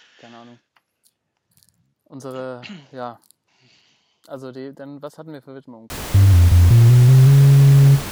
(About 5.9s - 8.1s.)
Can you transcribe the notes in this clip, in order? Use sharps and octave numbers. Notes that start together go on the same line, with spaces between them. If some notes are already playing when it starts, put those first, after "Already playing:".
G2
F2
F2
A#2
B2
C3
C#3